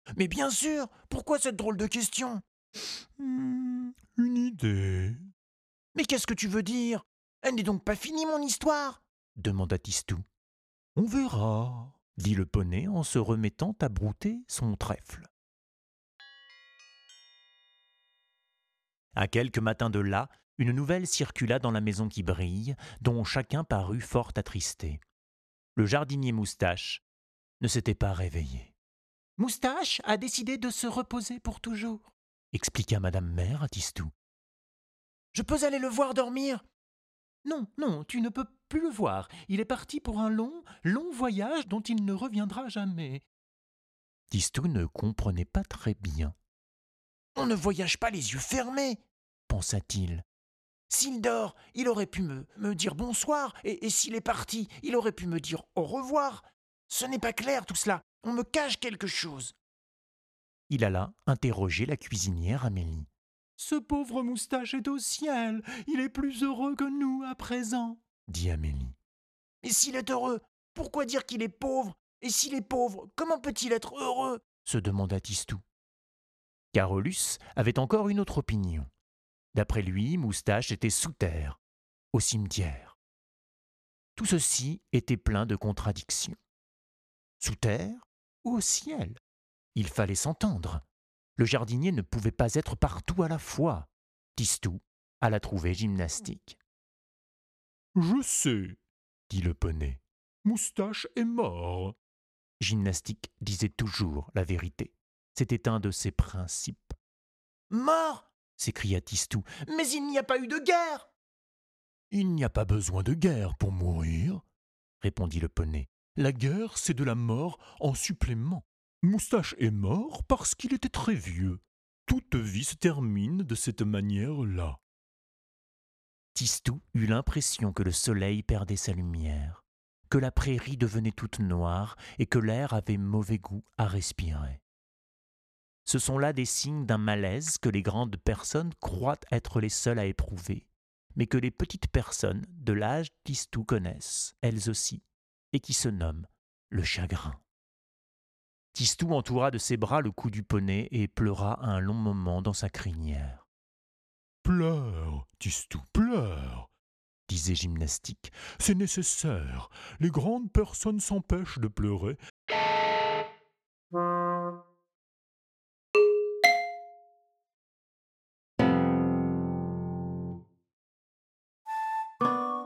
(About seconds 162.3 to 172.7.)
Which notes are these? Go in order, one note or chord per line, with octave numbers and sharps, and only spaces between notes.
G#4 A4 D#5 F5 A5
F3
G#4
F5 C7
F2 C3 G3 B3
A5
B3 D4 C#6 D6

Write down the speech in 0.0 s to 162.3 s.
Mais bien sûr Pourquoi cette drôle de question? Hmm, une idée. Mais qu'est-ce que tu veux dire? Elle n'est donc pas finie, mon histoire? demanda Tistou. On verra, dit le poney en se remettant à brouter son trèfle. À quelques matins de là, une nouvelle circula dans la maison qui brille, dont chacun parut fort attristé. Le jardinier Moustache ne s'était pas réveillé. Moustache a décidé de se reposer pour toujours, expliqua Madame Mère à Tistou. Je peux aller le voir dormir? Non, non, tu ne peux plus le voir. Il est parti pour un long, long voyage dont il ne reviendra jamais. Tistou ne comprenait pas très bien. On ne voyage pas les yeux fermés, pensa-t-il. S'il dort, il aurait pu me, me dire bonsoir, et, et s'il est parti, il aurait pu me dire au revoir. Ce n'est pas clair tout cela. On me cache quelque chose. Il alla interroger la cuisinière Amélie. Ce pauvre moustache est au ciel. Il est plus heureux que nous à présent, dit Amélie. Mais s'il est heureux, pourquoi dire qu'il est pauvre? Et s'il est pauvre, comment peut-il être heureux? se demanda Tistou. Carolus avait encore une autre opinion. D'après lui, Moustache était sous terre, au cimetière. Tout ceci était plein de contradictions. Sous terre ou au ciel? Il fallait s'entendre. Le jardinier ne pouvait pas être partout à la fois. Tistou alla trouver gymnastique. Je sais, dit le poney. Moustache est mort. Gymnastique disait toujours la vérité. C'était un de ses principes. Mort s'écria Tistou. Mais il n'y a pas eu de guerre Il n'y a pas besoin de guerre pour mourir, répondit le poney. La guerre, c'est de la mort en supplément. Moustache est mort parce qu'il était très vieux. Toute vie se termine de cette manière-là. Tistou eut l'impression que le soleil perdait sa lumière, que la prairie devenait toute noire et que l'air avait mauvais goût à respirer. Ce sont là des signes d'un malaise que les grandes personnes croient être les seules à éprouver, mais que les petites personnes de l'âge Tistou connaissent, elles aussi, et qui se nomment le chagrin. Tistou entoura de ses bras le cou du poney et pleura un long moment dans sa crinière. Pleure, Tistou, pleure, disait Gymnastique. C'est nécessaire. Les grandes personnes s'empêchent de pleurer.